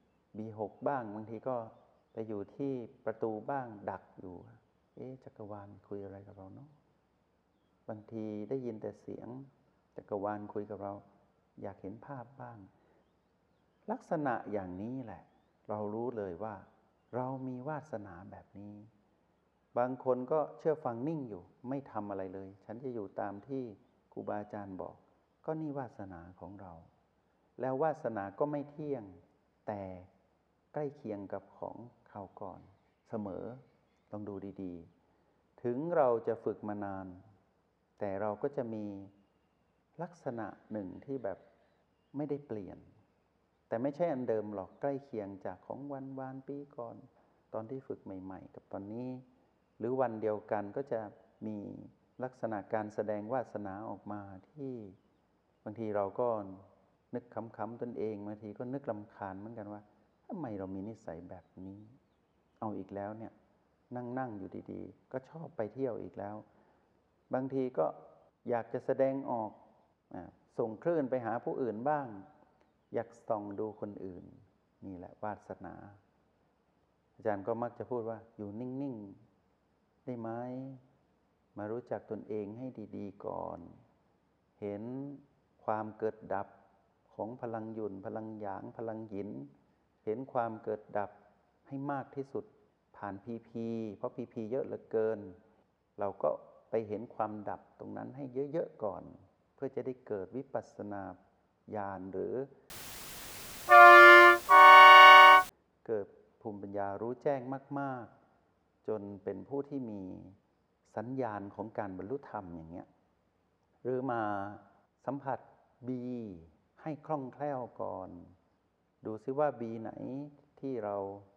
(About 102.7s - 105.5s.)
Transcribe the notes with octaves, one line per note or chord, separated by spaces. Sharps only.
F4 D5
D#4 G4 D5 F#5 A#5 C#6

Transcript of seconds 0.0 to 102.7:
B6 บ้าง บางทีก็ ไปอยู่ที่ประตูบ้างดักอยู่เอ๊ะจักรวาลคุยอะไรกับเราเนาะบางทีได้ยินแต่เสียงจักรวาลคุยกับเราอยากเห็นภาพบ้างลักษณะอย่างนี้แหละเรารู้เลยว่าเรามีวาสนาแบบนี้บางคนก็เชื่อฟังนิ่งอยู่ ไม่ทำอะไรเลย ฉันจะอยู่ตามที่ครูบาอาจารย์บอกก็นี่วาสนาของเราแล้ววาสนาก็ไม่เที่ยงแต่ใกล้เคียงกับของข่าวก่อนเสมอต้องดูดีๆ ถึงเราจะฝึกมานานแต่เราก็จะมีลักษณะหนึ่งที่แบบไม่ได้เปลี่ยนแต่ไม่ใช่อันเดิมหรอกใกล้เคียงจากของวันวานปีก่อนตอนที่ฝึกใหม่ ๆ กับตอนนี้หรือวันเดียวกันก็จะมีลักษณะการแสดงวาสนาออกมาที่บางทีเราก็นึกคำๆตนเองบางทีก็นึกลำคาญเหมือนกันว่าทำไมเรามีนิสัยแบบนี้เอาอีกแล้วเนี่ยนั่งนั่งอยู่ดีๆ ก็ชอบไปเที่ยวอีกแล้วบางทีก็อยากจะแสดงออกส่งคลื่นไปหาผู้อื่นบ้างอยากส่องดูคนอื่นนี่แหละวาสนาอาจารย์ก็มักจะพูดว่าอยู่นิ่งๆ ได้ไหมมารู้จักตนเองให้ดี ๆ ก่อนเห็นความเกิดดับของพลังหยุนพลังหยาง พลังหยินเห็นความเกิดดับให้มากที่สุดผ่านพีพีเพราะพีพีเยอะเหลือเกินเราก็ไปเห็นความดับตรงนั้นให้เยอะๆก่อนเพื่อจะได้เกิดวิปัสสนาญาณหรือ